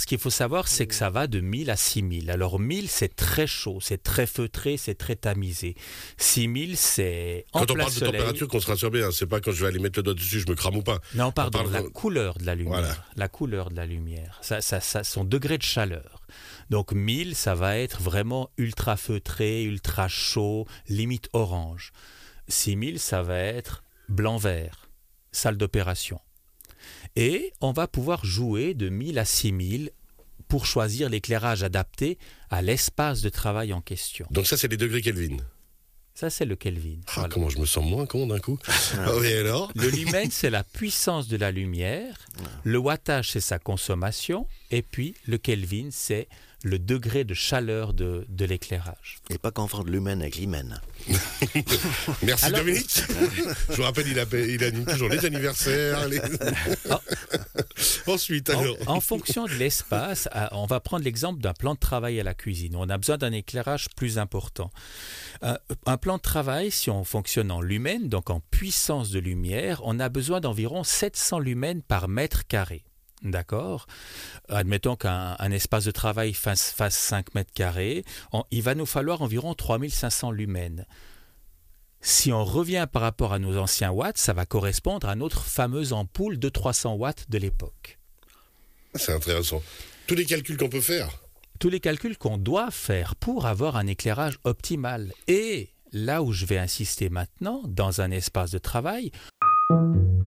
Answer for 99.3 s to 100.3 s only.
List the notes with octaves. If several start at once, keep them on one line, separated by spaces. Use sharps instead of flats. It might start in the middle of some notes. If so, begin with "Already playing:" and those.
D#6
E3
F#2